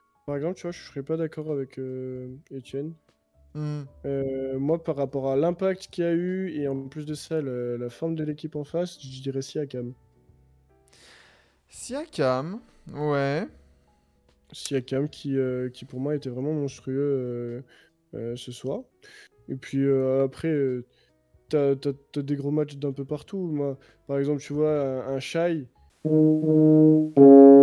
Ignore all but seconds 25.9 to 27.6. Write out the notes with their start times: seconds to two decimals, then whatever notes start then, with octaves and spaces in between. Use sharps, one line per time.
26.05 D#3
26.43 D#3
27.17 C#3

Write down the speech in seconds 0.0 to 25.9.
par exemple, tu vois, je serais pas d'accord avec Etienne. Hmm. Euh, moi, par rapport à l'impact qu'il y a eu et en plus de ça, le- la forme de l'équipe en face, je dirais Siakam. Siakam, ouais. Siakam qui, euh, qui pour moi était vraiment monstrueux euh, ce soir. Et puis après, t'as, t'as- t'as des gros matchs d'un peu partout. Moi, par exemple, tu vois, un, un Shai,